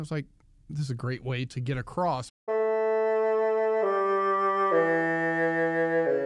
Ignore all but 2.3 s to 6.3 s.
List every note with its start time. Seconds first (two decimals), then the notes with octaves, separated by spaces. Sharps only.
2.48 A3
3.82 G3
4.72 E3
6.06 C#3